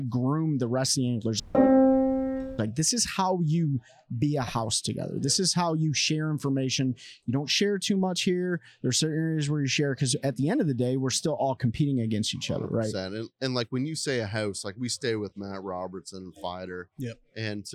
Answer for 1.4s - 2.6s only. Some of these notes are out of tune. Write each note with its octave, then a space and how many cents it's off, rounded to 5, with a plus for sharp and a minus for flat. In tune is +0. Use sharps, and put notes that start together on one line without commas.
C4 +20